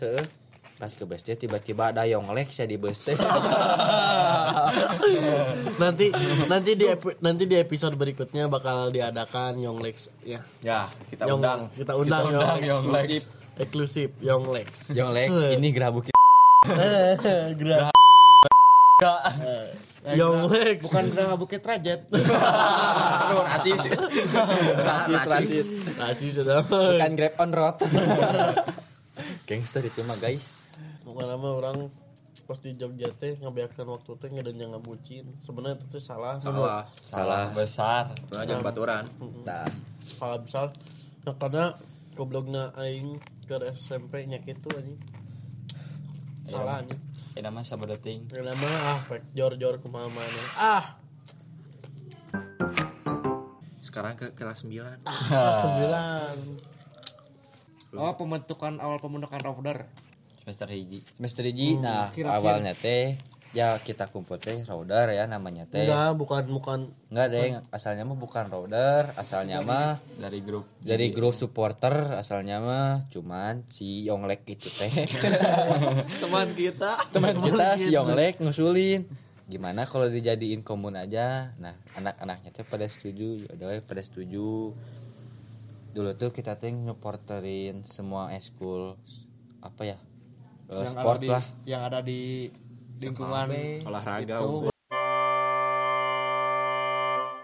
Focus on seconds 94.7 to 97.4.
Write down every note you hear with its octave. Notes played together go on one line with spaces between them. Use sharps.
C3 D5 C6